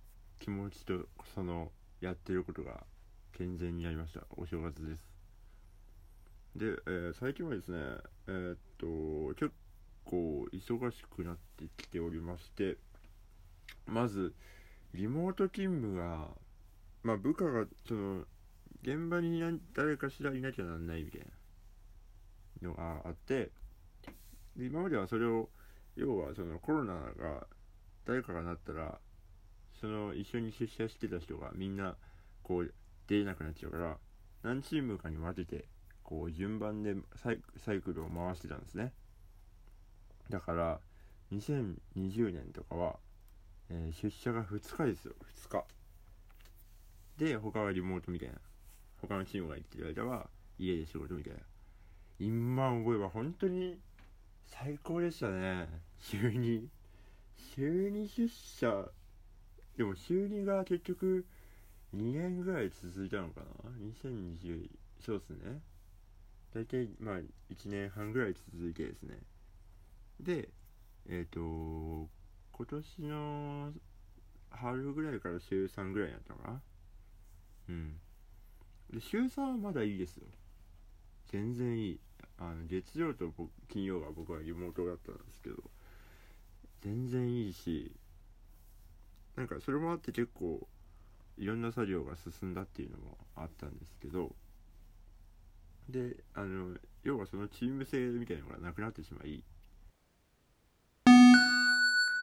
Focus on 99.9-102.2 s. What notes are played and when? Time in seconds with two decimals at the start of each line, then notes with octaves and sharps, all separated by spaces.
101.07 B3
101.34 F#6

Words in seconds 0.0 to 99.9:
気持ちとそのやってることが健全になりました。お正月です。で、えー最近はですねえーっと結構忙しくなってきておりましてまずリモート勤務がまあ部下がその現場に誰かしらいなきゃなんないみたいなのがあってで今まではそれを要はそのコロナが誰かがなったらその一緒に出社してた人がみんなこう出れなくなっちゃうから何チームかに分けてこう順番でサイサイクルを回してたんですね。だから 2020年とかは、えー出社が2日ですよ。2日。で他はリモートみたいな。他のチームが行ってる間は家で仕事みたいな。今思えば本当に最高でしたね。週2 週2出社。でも週2が結局 2年ぐらい続いたのかな？2020 そうですね。大体まあ 1年半ぐらい続いてですね。でえっ、と今年の 春ぐらいから週3ぐらいになったのかな？うん。で週3はまだいいですよ。全然いい。あの月曜と金曜が僕はリモートだったんですけど全然いいしなんかそれもあって結構いろんな作業が進んだっていうのもあったんですけどであの要はそのチーム性みたいなのがなくなってしまい